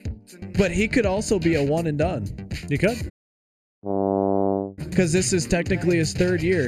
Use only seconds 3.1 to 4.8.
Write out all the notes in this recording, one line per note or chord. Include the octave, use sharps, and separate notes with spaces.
G2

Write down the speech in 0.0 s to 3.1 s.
But he could also be a one and done You could.